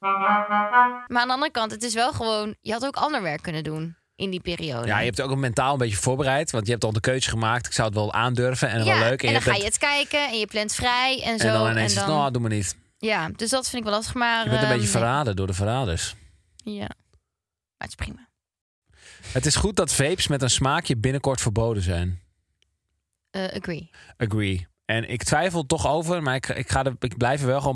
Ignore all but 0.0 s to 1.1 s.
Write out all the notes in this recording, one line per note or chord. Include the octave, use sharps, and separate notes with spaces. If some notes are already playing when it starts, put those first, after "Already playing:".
G3
G3
G#3
G#3
B3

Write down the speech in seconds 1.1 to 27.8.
Maar aan de andere kant, het is wel gewoon... Je had ook ander werk kunnen doen in die periode. Ja, je hebt ook mentaal een beetje voorbereid. Want je hebt al de keuze gemaakt. Ik zou het wel aandurven en wel leuk. en dan ga bent- je het kijken en je plant vrij en zo. En dan ineens is en het, dan- nou, doe maar niet. Ja, dus dat vind ik wel lastig. Maar, Je bent een ehm, beetje verraden door de verraders. Ja, maar het is prima. Het is goed dat vapes met een smaakje binnenkort verboden zijn. Eh, agree. Agree. En ik twijfel toch over, maar ik, ik, ga er, ik blijf er wel gewoon